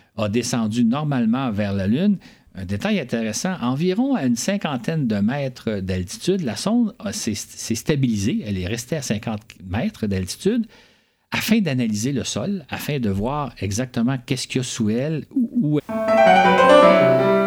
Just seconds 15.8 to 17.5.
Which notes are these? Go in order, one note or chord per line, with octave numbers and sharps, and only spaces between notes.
A3
A3 E5
G5
F#3 F#5
G5
F#3 B4
C5
C4
D4
F#3 E4
C3
G3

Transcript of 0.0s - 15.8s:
a descendu normalement vers la Lune, un détail intéressant, environ à une cinquantaine de mètres d'altitude, la sonde s'est stabilisée, elle est restée à 50 mètres d'altitude afin d'analyser le sol, afin de voir exactement qu'est-ce qu'il y a sous elle, où